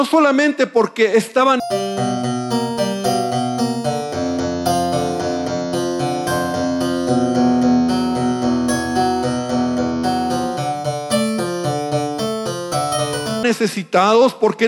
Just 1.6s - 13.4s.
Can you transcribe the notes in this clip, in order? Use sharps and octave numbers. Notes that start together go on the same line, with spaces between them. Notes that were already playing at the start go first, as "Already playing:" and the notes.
Already playing: F5
G3
B2
B2
A#3
G3
B2 F5
B2
A#3
D3
F2
F2
F3 F5
D3
F2
F2
F3
D3
F2 C5
F2
F3
B2
E2
E2
F#3
B2
E2
E2 C#5
F#3
B2
E2
E2
F#3
F3
D3
D3
A3 D5
F3
D3
D3
A3
F3
D3 E5
D#5
D3
B4
A3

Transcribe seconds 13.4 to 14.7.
necesitados, porque